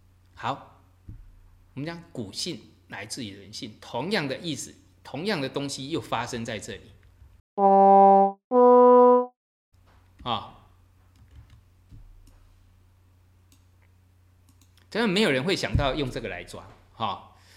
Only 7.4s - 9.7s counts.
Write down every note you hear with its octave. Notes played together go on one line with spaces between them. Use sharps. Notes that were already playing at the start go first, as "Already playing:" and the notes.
G3
B3